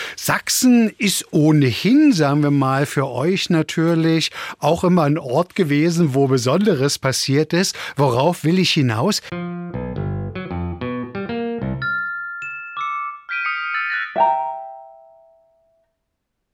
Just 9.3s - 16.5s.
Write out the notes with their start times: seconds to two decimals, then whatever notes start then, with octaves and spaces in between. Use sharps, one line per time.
9.32 F3
9.74 B1
9.96 G1
10.35 F#3
10.51 F2
10.81 B2
11.15 G3
11.29 A#3
11.62 C2
11.82 F6 A6
12.42 E7
12.77 D6 E6 C#7
13.29 F6 G6 B6 D7 D#7
13.45 D#6 B6 C#7
13.61 D#6
13.74 E6 A6
13.90 F#6 A6 A#6
14.16 E5 G5 A#5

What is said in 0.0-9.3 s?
Sachsen ist ohnehin, sagen wir mal, für euch natürlich auch immer ein Ort gewesen, wo Besonderes passiert ist. Worauf will ich hinaus?